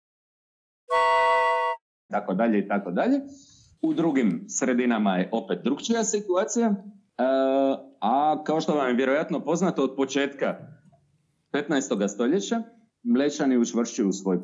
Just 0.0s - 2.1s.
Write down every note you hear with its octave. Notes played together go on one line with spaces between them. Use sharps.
B4 E5 A#5 C#6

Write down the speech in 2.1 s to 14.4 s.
tako dalje i tako dalje. U drugim sredinama je opet drugčija situacija, e, a kao što vam je vjerojatno poznato od početka 15. stoljeća, Mlečani učvršćuju svoj